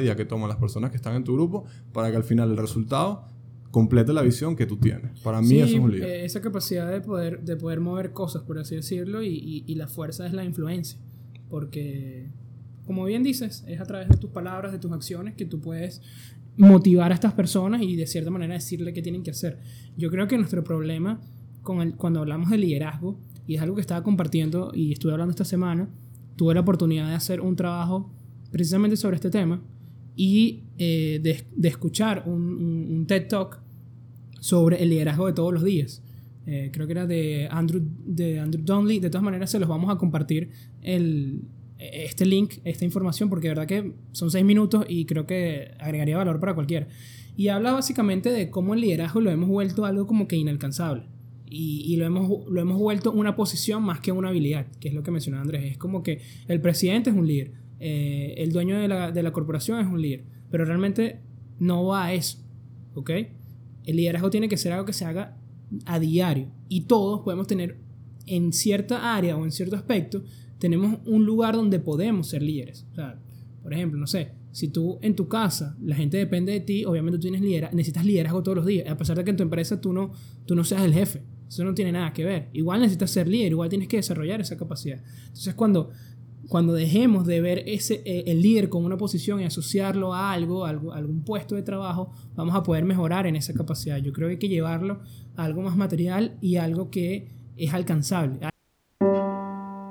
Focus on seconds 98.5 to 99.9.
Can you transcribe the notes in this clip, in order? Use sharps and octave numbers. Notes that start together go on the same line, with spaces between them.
G3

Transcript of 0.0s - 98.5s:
día que toman las personas que están en tu grupo para que al final el resultado complete la visión que tú tienes. Para mí eso es un líder. Eh, esa capacidad de poder, de poder mover cosas, por así decirlo, y, y la fuerza es la influencia. Porque como bien dices, es a través de tus palabras, de tus acciones, que tú puedes motivar a estas personas y de cierta manera decirle qué tienen que hacer. Yo creo que nuestro problema con el, cuando hablamos de liderazgo, y es algo que estaba compartiendo y estuve hablando esta semana, tuve la oportunidad de hacer un trabajo precisamente sobre este tema y eh, de, escuchar un, TED Talk sobre el liderazgo de todos los días. Eh, creo que era de Andrew, de Andrew. De todas maneras, se los vamos a compartir el, este link, esta información, porque de verdad que son seis minutos y creo que agregaría valor para cualquiera. Y habla básicamente de cómo el liderazgo lo hemos vuelto algo como que inalcanzable. Y, lo, hemos, lo hemos vuelto una posición más que una habilidad, que es lo que mencionaba Andrés. Es como que el presidente es un líder, eh, el dueño de la, de la corporación es un líder, pero realmente no va a eso. ¿Ok? El liderazgo tiene que ser algo que se haga a diario. Y todos podemos tener en cierta área o en cierto aspecto tenemos un lugar donde podemos ser líderes. O sea, por ejemplo, no sé, si tú en tu casa la gente depende de ti, obviamente tú tienes necesitas liderazgo todos los días, a pesar de que en tu empresa tú no, tú no seas el jefe. Eso no tiene nada que ver. Igual necesitas ser líder, igual tienes que desarrollar esa capacidad. Entonces, cuando, cuando dejemos de ver ese, eh, el líder como una posición y asociarlo a algo, a algún puesto de trabajo, vamos a poder mejorar en esa capacidad. Yo creo que hay que llevarlo a algo más material y algo que es alcanzable.